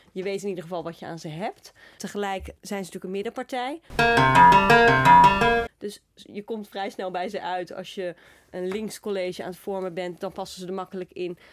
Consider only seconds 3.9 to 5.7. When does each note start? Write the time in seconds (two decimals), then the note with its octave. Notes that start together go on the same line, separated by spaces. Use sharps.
3.99 A#3
4.17 C3
4.35 F2
4.52 G3
4.70 A#3
4.88 C3
5.05 F2
5.24 G3
5.41 A#3